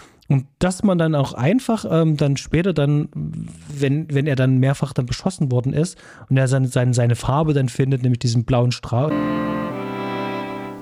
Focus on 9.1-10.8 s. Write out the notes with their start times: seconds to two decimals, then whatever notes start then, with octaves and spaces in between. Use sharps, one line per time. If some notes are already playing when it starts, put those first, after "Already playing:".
Already playing: D2 C3 F3 D4
9.73 B2 G3 C4 E4